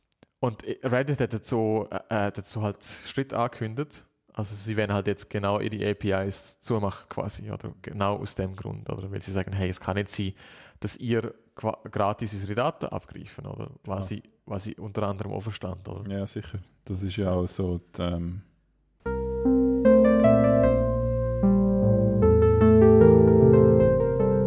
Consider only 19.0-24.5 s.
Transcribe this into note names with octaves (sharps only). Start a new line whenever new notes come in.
C2 A#4
C4
A3 C5
D5
D5
A#2 E5
D5
A#1 C5
A#1
G3
A2
E2 A4
A4
A3 A4
G4
E3 A#4
A#4
C3
C5
G1 C5
A#4
G3 A4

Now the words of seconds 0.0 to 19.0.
Und Reddit hat dazu, äh, dazu halt Schritt angekündigt. Also sie werden halt jetzt genau ihre APIs zumachen quasi, oder genau aus dem Grund, oder weil sie sagen, hey, es kann nicht sein, dass ihr gratis unsere Daten abgreifen, oder was, ja. sie, was sie unter anderem auch verstand, oder? Ja, sicher. Das ist ja auch so, die, ähm,